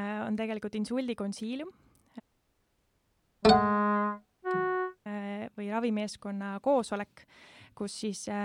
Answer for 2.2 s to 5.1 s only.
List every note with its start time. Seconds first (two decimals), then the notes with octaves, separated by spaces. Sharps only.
3.45 G#3 A3 F#5
4.45 F#4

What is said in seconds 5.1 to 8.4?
või ravimeeskonna koosolek, kus siis,